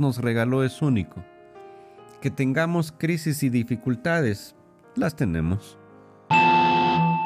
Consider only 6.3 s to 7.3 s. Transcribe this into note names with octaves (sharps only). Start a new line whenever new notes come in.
E2 F3 A5 E7